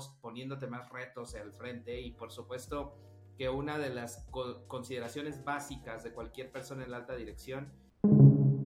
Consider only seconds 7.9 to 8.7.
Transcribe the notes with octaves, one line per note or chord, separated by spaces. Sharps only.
G#3
D3
C#3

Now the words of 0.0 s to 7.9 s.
poniéndote más retos al frente y por supuesto que una de las consideraciones básicas de cualquier persona en la alta dirección